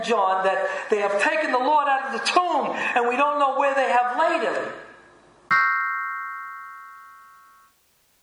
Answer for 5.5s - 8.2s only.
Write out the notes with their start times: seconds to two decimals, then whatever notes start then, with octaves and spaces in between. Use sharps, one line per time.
5.51 C#6 E6 F6 G6 A#6 C7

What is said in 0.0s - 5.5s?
John that they have taken the Lord out of the tomb and we don't know where they have laid him.